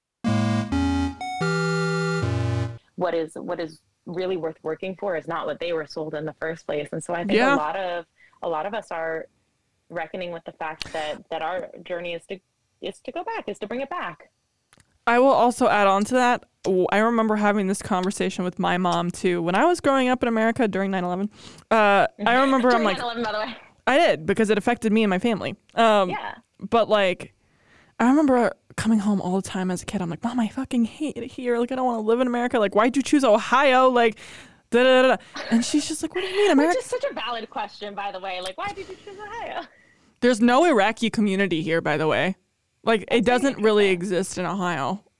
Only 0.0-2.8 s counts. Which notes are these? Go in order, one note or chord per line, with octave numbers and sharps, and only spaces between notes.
A2 G#3 A#3
E2 C#4
F#5
E3 G4 F6
F#2 A#2